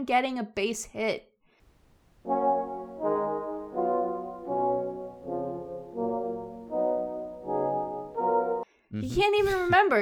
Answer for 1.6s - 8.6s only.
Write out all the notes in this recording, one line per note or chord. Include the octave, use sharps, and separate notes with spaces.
F#3 A#3 C#4
D#3 G#3 D#4
F#3 B3 F4
B2 F#3 C#4
F2 C#3 F3
A#2 F#3 A#3
F#3 B3 D#4
C#3 F#3 B3 D#4 G#4
F#3 B3 F4 A#4